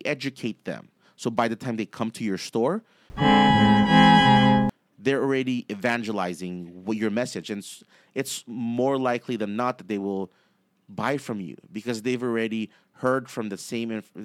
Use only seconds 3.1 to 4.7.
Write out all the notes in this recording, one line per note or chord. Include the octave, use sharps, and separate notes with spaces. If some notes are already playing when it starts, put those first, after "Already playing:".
D3 G#3 C4 G#5 B5
A2 G#3 C4
E3 G#3 C4 G#5 B5
C3 G#3 C4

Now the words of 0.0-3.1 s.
educate them. So by the time they come to your store,